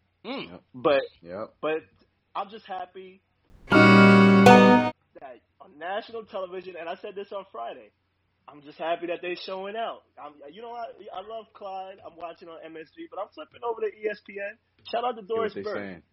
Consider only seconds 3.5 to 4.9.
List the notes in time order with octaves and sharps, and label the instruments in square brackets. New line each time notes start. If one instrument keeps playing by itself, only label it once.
[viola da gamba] A#2 C#4 F#4 [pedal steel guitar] G3 [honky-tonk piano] D#4 F6
[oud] B3 [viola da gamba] D#4 [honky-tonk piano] F#5 A#5